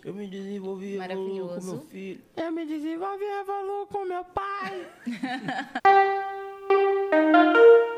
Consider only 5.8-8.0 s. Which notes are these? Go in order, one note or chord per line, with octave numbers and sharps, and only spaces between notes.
G4
G4
D#4
F4
A#4